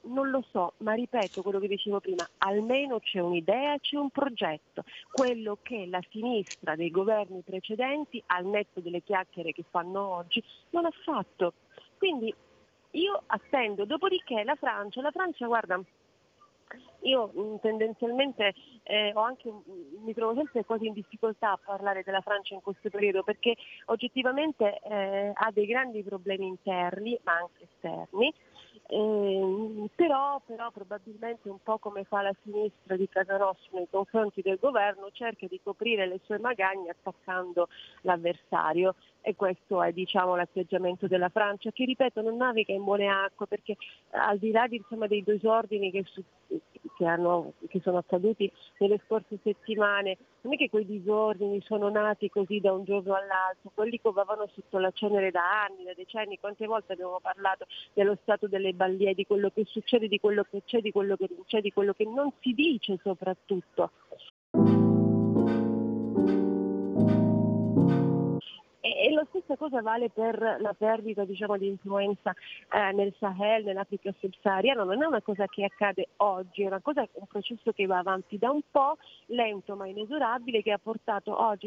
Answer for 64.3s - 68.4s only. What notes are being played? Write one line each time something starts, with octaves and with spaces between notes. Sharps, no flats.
A2 E3 G3 B3 E4
A3 C#4 F4 A#4
G3 A#3 D4 F#4
A2 E3 G3 B3 D#4
C#3 F3 A#3 C#4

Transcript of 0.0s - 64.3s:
Non lo so, ma ripeto quello che dicevo prima, almeno c'è un'idea, c'è un progetto, quello che la sinistra dei governi precedenti, al netto delle chiacchiere che fanno oggi, non ha fatto. Quindi io attendo, dopodiché la Francia, la Francia guarda, io mh, tendenzialmente eh, anche, mh, mi trovo sempre quasi in difficoltà a parlare della Francia in questo periodo perché oggettivamente eh, ha dei grandi problemi interni ma anche esterni, ehm, però, però probabilmente un po' come fa la sinistra di Casa Nostra nei confronti del governo cerca di coprire le sue magagne attaccando l'avversario. E questo è diciamo, l'atteggiamento della Francia che ripeto non naviga in buone acque perché al di là di, insomma, dei disordini che, su- che hanno- che sono accaduti nelle scorse settimane, non è che quei disordini sono nati così da un giorno all'altro, quelli covavano sotto la cenere da anni, da decenni, quante volte abbiamo parlato dello stato delle ballie, di quello che succede, di quello che c'è, di quello che non c'è, di quello che non si dice soprattutto.